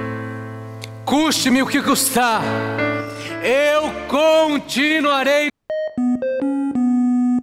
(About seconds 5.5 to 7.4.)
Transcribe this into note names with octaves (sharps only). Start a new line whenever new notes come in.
D#5
B3
C5
C#4
B3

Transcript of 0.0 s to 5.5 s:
Custe-me o que custar, eu continuarei